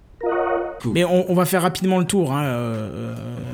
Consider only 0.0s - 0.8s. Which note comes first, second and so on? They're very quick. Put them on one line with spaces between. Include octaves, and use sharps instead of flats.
A#4 F4 D#5 F#5 C#5